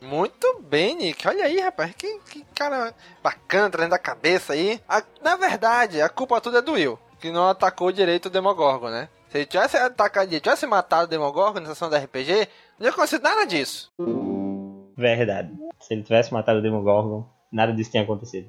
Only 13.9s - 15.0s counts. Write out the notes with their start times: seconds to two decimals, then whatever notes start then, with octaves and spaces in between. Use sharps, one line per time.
13.99 F3
14.06 A#2
14.13 C3
14.20 G2